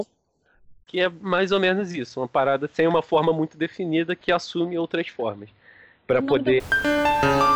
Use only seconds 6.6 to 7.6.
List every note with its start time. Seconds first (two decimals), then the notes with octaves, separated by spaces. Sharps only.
6.72 G6
6.84 D4
7.05 A5
7.23 C#3
7.41 D6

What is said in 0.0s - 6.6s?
dito. que é mais ou menos isso, uma parada sem uma forma muito definida que assume outras formas. Para poder.